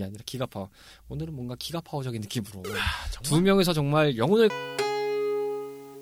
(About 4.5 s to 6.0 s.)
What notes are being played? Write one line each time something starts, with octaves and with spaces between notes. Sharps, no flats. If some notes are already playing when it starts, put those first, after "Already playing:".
Already playing: C#3 B4
G#4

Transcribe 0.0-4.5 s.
아니라 giga power. 오늘은 뭔가 giga power적인 느낌으로 아, 두 정말 명에서 정말 영혼을